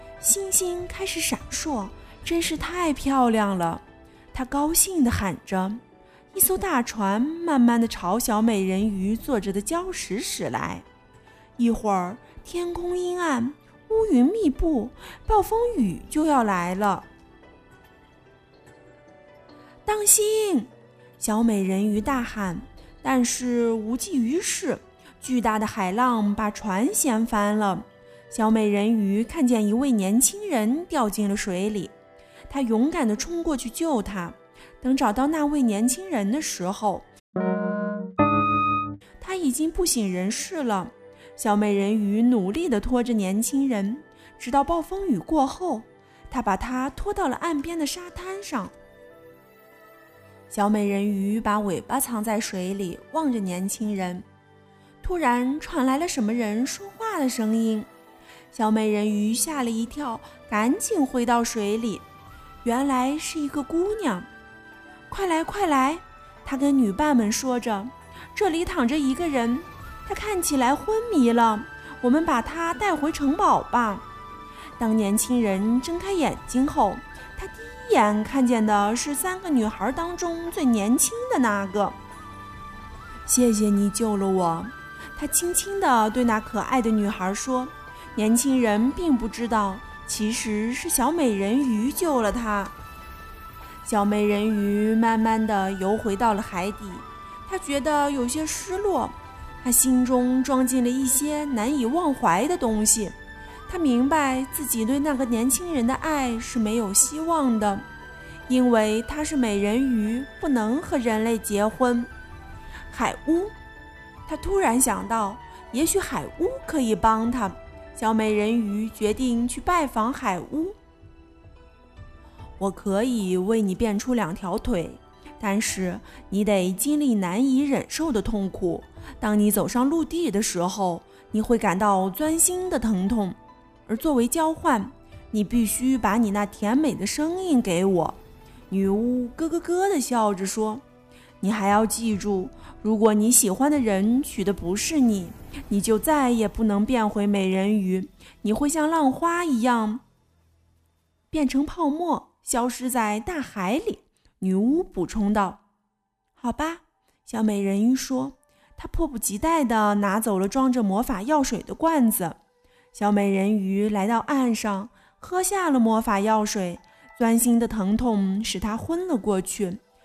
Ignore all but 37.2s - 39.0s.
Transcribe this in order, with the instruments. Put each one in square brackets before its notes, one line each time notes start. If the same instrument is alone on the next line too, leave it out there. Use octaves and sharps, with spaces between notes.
[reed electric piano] F#3 A#4 [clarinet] G#3
[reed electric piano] C#2 G#2 D4 [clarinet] D#6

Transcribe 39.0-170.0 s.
他已经不省人事了。小美人鱼努力地拖着年轻人，直到暴风雨过后，他把他拖到了岸边的沙滩上。小美人鱼把尾巴藏在水里，望着年轻人。突然传来了什么人说话的声音。小美人鱼吓了一跳，赶紧回到水里。原来是一个姑娘。快来，快来！她跟女伴们说着：“这里躺着一个人，他看起来昏迷了。我们把他带回城堡吧。”当年轻人睁开眼睛后，他第一眼看见的是三个女孩当中最年轻的那个。谢谢你救了我，他轻轻地对那可爱的女孩说。年轻人并不知道，其实是小美人鱼救了他。小美人鱼慢慢地游回到了海底，她觉得有些失落，她心中装进了一些难以忘怀的东西。她明白自己对那个年轻人的爱是没有希望的，因为她是美人鱼，不能和人类结婚。海巫，她突然想到，也许海巫可以帮她。小美人鱼决定去拜访海巫。我可以为你变出两条腿，但是你得经历难以忍受的痛苦。当你走上陆地的时候，你会感到钻心的疼痛。而作为交换，你必须把你那甜美的声音给我。女巫咯咯咯地笑着说。你还要记住，如果你喜欢的人娶的不是你，你就再也不能变回美人鱼，你会像浪花一样变成泡沫，消失在大海里。女巫补充道：“好吧。”小美人鱼说，她迫不及待地拿走了装着魔法药水的罐子。小美人鱼来到岸上，喝下了魔法药水，钻心的疼痛使她昏了过去。